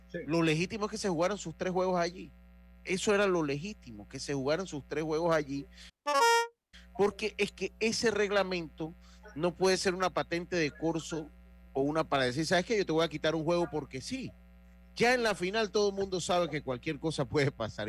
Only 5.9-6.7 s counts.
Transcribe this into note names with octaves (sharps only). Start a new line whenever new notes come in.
D4
C#4
A#4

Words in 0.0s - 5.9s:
Lo legítimo es que se jugaran sus tres juegos allí. Eso era lo legítimo, que se jugaran sus tres juegos allí,